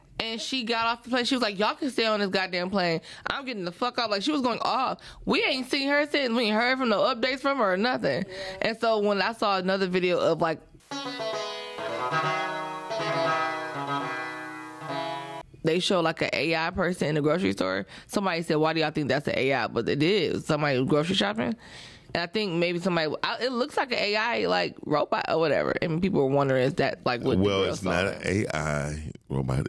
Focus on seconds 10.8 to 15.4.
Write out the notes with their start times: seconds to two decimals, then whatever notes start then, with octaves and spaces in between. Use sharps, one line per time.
10.91 C#4
11.05 B3
11.19 A3
11.33 G#3 B3
11.78 G#2
11.89 A2
11.99 B2
12.11 B2 D#3
12.23 D#3 F#3
12.90 A3
12.99 E3 G#3
13.07 D#3
13.12 C#3 E3
13.24 B2 D#3
13.74 C#3
13.87 C#3
14.00 B2 D#3
14.81 D#3
14.89 C#3 E3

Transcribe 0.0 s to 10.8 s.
And she got off the plane. She was like, "Y'all can stay on this goddamn plane. I'm getting the fuck off." Like she was going off. We ain't seen her since. We ain't heard from no updates from her or nothing. And so when I saw another video of like